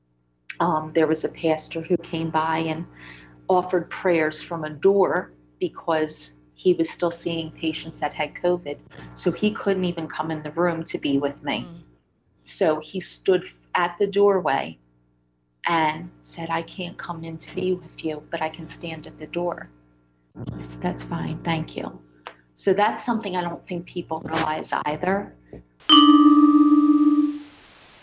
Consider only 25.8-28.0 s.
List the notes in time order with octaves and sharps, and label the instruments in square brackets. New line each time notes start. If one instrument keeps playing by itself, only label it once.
[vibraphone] D4 D#4